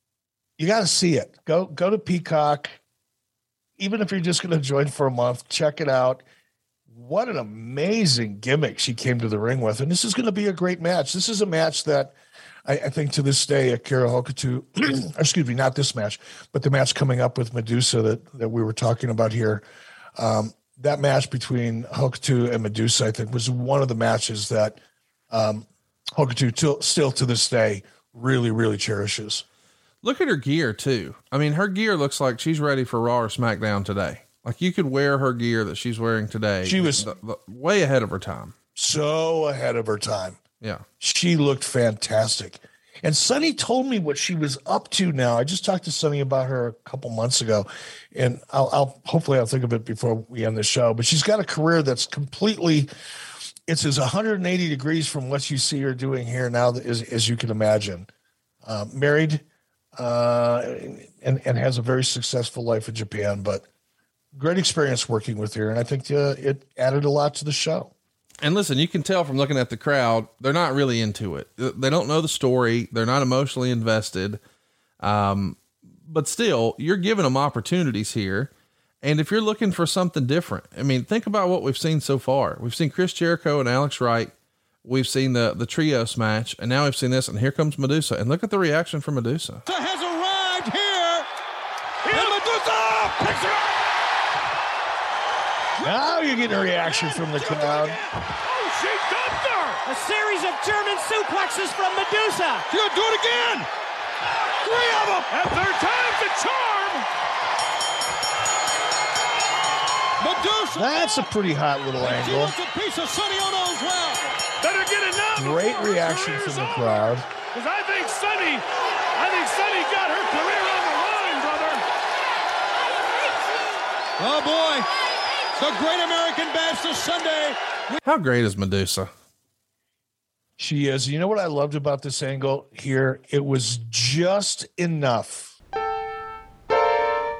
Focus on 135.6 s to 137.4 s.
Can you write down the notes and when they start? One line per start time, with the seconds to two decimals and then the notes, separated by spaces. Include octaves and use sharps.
135.73 A4 G5
136.70 A4 A#4 C5 D5 F5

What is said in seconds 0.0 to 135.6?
you got to see it. Go go to Peacock. Even if you're just going to join for a month, check it out. What an amazing gimmick she came to the ring with, and this is going to be a great match. This is a match that I, I think to this day, Akira Hokuto, excuse me, not this match, but the match coming up with Medusa that that we were talking about here. Um, that match between Hokuto and Medusa, I think, was one of the matches that um, Hokuto till, still to this day really, really cherishes. Look at her gear too. I mean, her gear looks like she's ready for Raw or SmackDown today. Like you could wear her gear that she's wearing today. She was the, the, way ahead of her time. So ahead of her time. Yeah. She looked fantastic. And Sonny told me what she was up to now. I just talked to Sonny about her a couple months ago, and I'll, I'll hopefully I'll think of it before we end the show. But she's got a career that's completely it's as 180 degrees from what you see her doing here now as, as you can imagine. Uh, married uh, and, and has a very successful life in Japan, but great experience working with her. And I think uh, it added a lot to the show. And listen, you can tell from looking at the crowd, they're not really into it. They don't know the story. They're not emotionally invested. Um, but still, you're giving them opportunities here. And if you're looking for something different, I mean, think about what we've seen so far. We've seen Chris Jericho and Alex Wright. We've seen the the trios match, and now we've seen this. And here comes Medusa, and look at the reaction from Medusa. Has arrived here, and Medusa picks her up. Now you're getting a reaction from the crowd. Oh, she dumped her. A series of German suplexes from Medusa. She'll do it again. Three of them. And third time's the charm. Medusa. That's a pretty hot little She angle. wants a piece of Sonny Onoo as well. Better get it now. Great reaction from the crowd. Because I think Sonny, I think Sonny got her career on the line, brother. Oh boy. The Great American Bash this Sunday. How great is Medusa? She is. You know what I loved about this angle here? It was just enough.